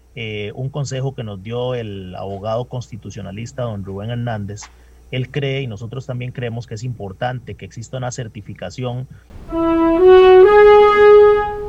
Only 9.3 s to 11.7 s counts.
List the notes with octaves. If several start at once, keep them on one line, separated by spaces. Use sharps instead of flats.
E4
F#4
G#4